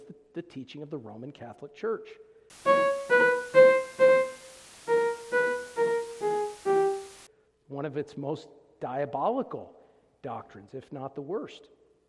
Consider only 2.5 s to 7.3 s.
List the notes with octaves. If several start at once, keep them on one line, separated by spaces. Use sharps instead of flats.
C#5
B4
C5
C5
A#4
B4
A#4
G#4
G4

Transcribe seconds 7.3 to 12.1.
One of its most diabolical doctrines, if not the worst.